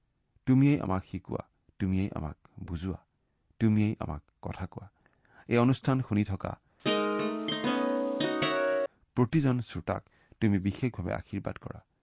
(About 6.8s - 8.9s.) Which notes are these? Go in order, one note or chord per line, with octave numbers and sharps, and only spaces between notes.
G#3 D#4 A#4 D#5
A3
D#4 C6
B3 C#4
D#4 F#4
A#4 C#5 E5 F#5